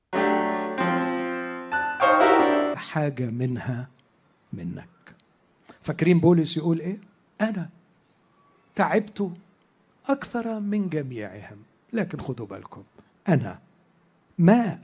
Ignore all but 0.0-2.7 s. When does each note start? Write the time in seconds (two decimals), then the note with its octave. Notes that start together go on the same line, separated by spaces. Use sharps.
0.13 F#3 A3 D4 G4
0.78 F3 C4
1.72 A5 F#6
2.00 D#4 C5 C#5 F5 G5
2.20 E4 F#4 G4 A#4 E5
2.39 D4